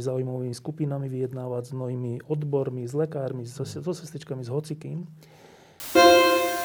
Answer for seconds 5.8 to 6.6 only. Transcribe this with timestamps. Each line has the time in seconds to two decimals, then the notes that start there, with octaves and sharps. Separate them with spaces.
5.95 F4 C5